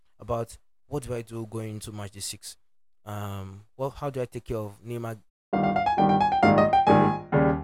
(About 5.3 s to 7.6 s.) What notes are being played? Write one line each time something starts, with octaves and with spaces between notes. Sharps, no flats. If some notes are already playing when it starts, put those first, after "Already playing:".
G1 G2 D#3 G3 F5
F5
F5
G#5
G1 G2 D#3 G3 G5
G5
G#5
G5
A#1 G#2 D#3 G3 F5
D#5
G5
A#1 G#2 D#3 G3 G#5
D#2 C#3 G3